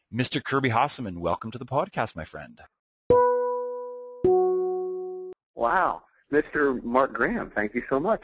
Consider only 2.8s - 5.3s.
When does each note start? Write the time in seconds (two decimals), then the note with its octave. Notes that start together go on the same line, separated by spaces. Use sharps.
3.10 B4
4.25 F#4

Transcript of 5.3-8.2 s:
Wow. Mr. Mark Graham, thank you so much.